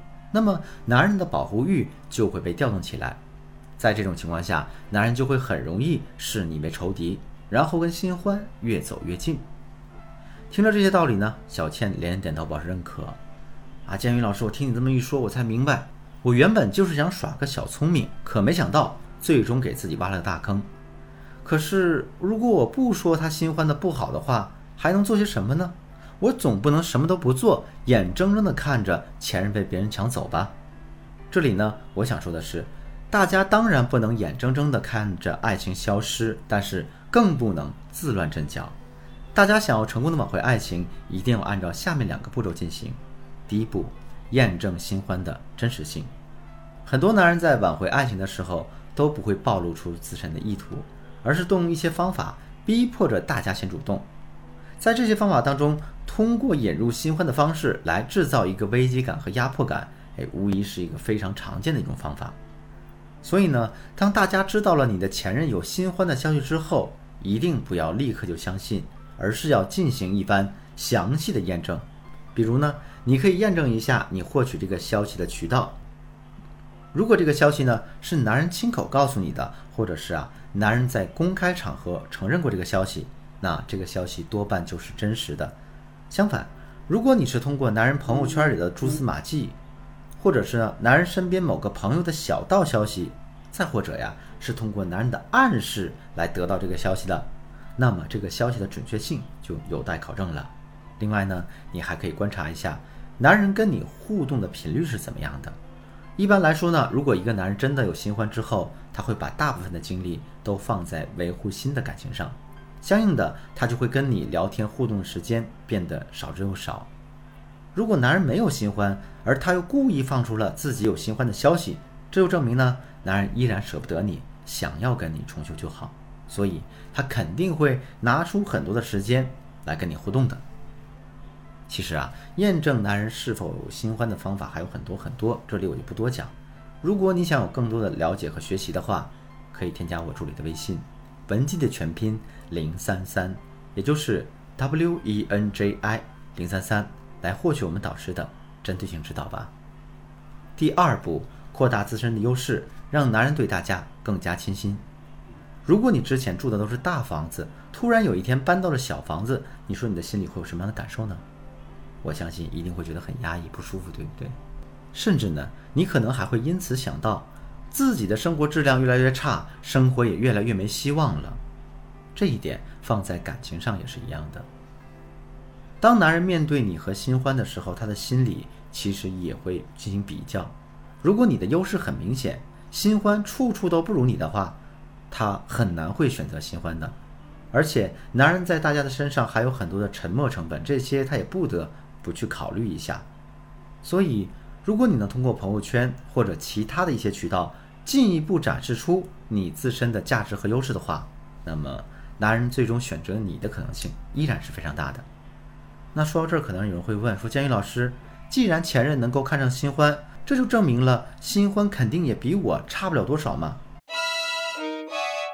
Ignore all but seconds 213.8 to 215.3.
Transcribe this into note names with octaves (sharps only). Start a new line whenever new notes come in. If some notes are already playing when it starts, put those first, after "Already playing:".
E5 B5 E6 F6 B6
D#4 A#4
D5 E5 F#5 G#5 C#6 D#6